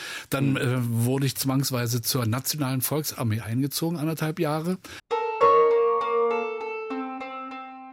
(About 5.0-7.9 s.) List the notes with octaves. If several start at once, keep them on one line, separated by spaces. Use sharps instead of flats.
A4 A#4
D#4 A#4 C#5
A#3
A#3
A4
A4
C4
C4
C4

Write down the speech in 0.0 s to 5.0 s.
Dann äh, wurde ich zwangsweise zur Nationalen Volksarmee eingezogen, anderthalb Jahre.